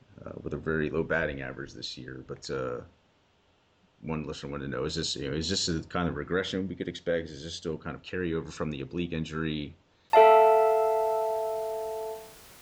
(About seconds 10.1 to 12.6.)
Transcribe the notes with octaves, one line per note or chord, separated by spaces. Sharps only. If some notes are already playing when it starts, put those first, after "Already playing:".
A4 E5 F5 A5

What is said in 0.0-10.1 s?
uh, with a very low batting average this year. But uh, one listener wanted to know: is this you know is this the kind of regression we could expect? Is this still kind of carryover from the oblique injury?